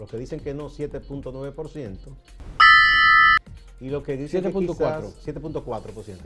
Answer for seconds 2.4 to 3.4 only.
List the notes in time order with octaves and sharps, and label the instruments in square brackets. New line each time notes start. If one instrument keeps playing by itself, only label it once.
[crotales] D#6 E6 A6 B6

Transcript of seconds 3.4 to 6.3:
Y lo que dicen 7.4%. 7.4%.